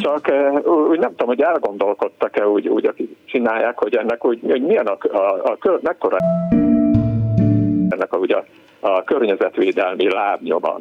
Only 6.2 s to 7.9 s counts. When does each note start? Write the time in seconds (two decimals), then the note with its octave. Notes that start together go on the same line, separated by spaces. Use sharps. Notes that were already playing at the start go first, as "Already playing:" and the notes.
Already playing: F3 E5
6.52 A#3 D4
6.94 A2
7.37 F#3 A3 D4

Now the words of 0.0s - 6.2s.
csak úgy nem tudom, hogy elgondolkodtak-e úgy, úgy akik csinálják, hogy ennek úgy, hogy milyen a, a, a, a mekkora